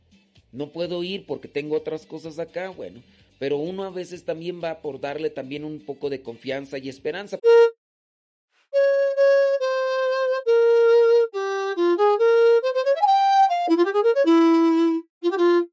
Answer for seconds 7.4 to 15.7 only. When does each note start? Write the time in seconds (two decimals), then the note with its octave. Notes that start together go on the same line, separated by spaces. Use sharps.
7.43 A#4
8.73 C#5
9.16 C#5
9.59 C5
10.45 A#4
11.33 G4
11.76 F4
11.97 G#4
12.18 A#4
12.62 C5
12.74 C5
12.84 C#5
12.95 E5
13.01 G#5
13.06 G5
13.49 F5
13.68 E4
13.76 F4
13.84 G4
13.93 G#4
14.03 A#4
14.14 C#5
14.25 E4
15.22 F4
15.30 G4
15.37 F4